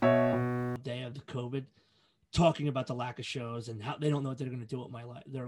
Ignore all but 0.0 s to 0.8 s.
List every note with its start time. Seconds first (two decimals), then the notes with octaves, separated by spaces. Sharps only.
0.02 B2 C#5 E5
0.33 B2